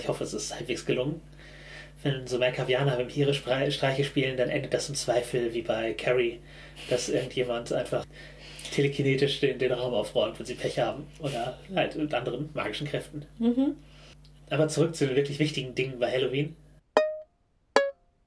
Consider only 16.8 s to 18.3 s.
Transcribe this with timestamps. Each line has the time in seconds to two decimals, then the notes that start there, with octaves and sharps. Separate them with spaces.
16.97 D#5
17.76 C#5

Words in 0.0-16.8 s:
Ich hoffe, es ist halbwegs gelungen. Wenn so Merkavianer Vampire Streiche spielen, dann endet das im Zweifel wie bei Carrie, dass irgendjemand einfach telekinetisch den, den Raum aufräumt, wenn sie Pech haben. Oder halt mit anderen magischen Kräften. Mhm. Aber zurück zu den wirklich wichtigen Dingen bei Halloween.